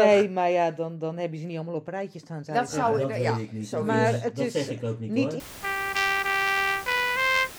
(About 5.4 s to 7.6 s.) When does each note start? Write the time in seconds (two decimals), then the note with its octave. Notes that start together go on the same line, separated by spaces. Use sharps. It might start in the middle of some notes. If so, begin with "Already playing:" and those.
5.63 G4
5.94 G4
6.25 G4
6.86 B4
7.17 C5